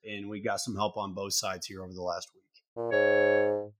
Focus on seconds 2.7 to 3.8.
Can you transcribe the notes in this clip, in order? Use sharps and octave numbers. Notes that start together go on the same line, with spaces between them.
A#2
G#2 C#5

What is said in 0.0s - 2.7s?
And we got some help on both sides here over the last week.